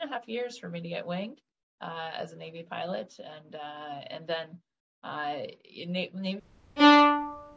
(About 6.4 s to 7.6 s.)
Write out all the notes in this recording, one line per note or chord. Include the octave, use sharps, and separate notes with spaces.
D4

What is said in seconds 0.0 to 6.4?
and a half years for me to get winged uh, as a Navy pilot, and uh, and then uh, Navy